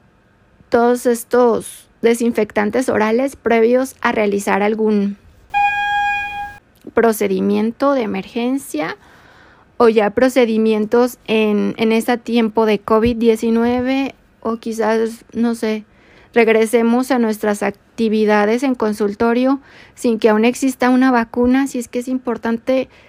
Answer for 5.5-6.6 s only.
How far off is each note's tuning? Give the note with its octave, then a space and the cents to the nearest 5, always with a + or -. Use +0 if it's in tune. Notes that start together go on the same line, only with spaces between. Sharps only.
G#5 -25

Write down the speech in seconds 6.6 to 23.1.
procedimiento de emergencia o ya procedimientos en, en este tiempo de COVID-19 o quizás, no sé, regresemos a nuestras actividades en consultorio sin que aún exista una vacuna, si es que es importante